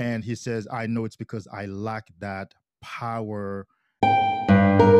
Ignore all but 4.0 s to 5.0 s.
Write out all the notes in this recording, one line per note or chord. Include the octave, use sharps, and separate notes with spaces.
G5
G2
A#4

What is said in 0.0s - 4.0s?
And he says, I know it's because I lack that power